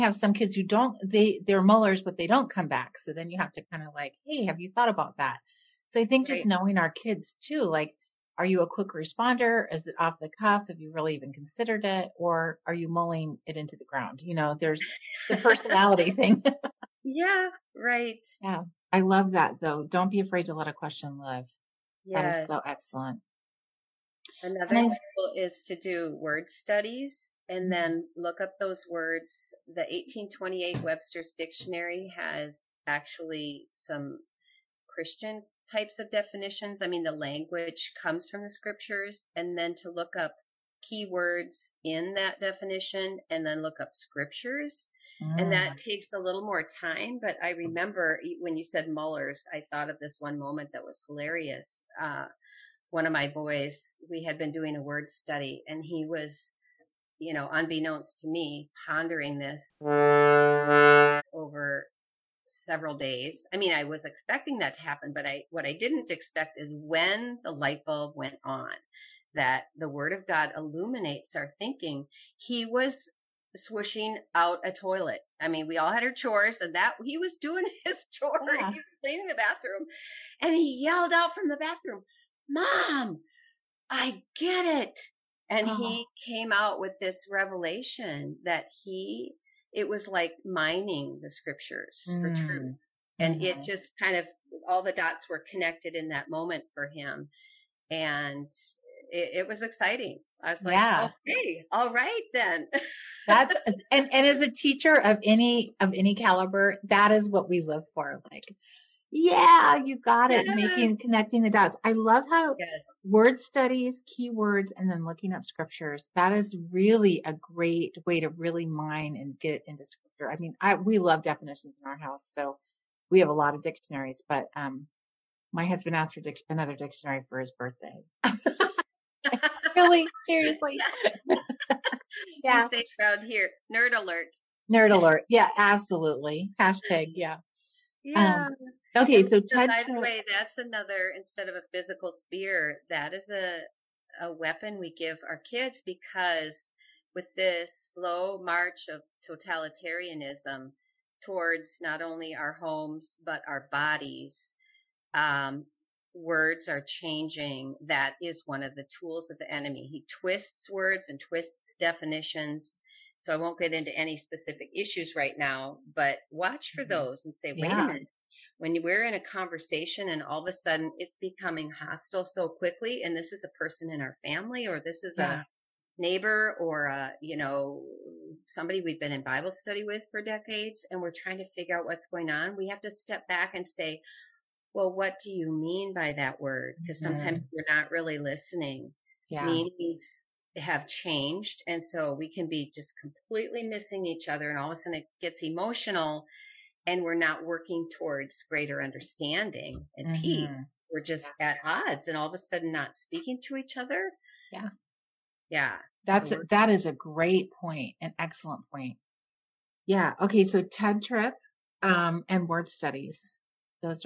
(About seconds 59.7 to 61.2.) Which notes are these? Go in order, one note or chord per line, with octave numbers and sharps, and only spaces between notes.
D3
D3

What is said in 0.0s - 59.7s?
have some kids who don't, they, they're mullers, but they don't come back. So then you have to kind of like, hey, have you thought about that? So I think just Right. knowing our kids too, like, are you a quick responder? Is it off the cuff? Have you really even considered it? Or are you mulling it into the ground? You know, there's the personality thing. Yeah, right. Yeah. I love that though. Don't be afraid to let a question live. Yeah. is so excellent. Another I- tool is to do word studies and then look up those words. The 1828 Webster's Dictionary has actually some Christian types of definitions. I mean, the language comes from the scriptures and then to look up keywords in that definition and then look up scriptures. And Mm. that takes a little more time, but I remember when you said Mullers, I thought of this one moment that was hilarious. Uh, one of my boys, we had been doing a word study and he was, you know, unbeknownst to me, pondering this